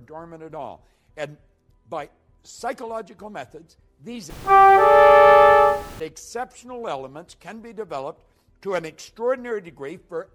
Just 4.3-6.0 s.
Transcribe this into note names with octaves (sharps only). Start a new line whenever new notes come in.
G4
G#4 A4 D5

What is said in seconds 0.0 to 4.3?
dormant at all. And by psychological methods, these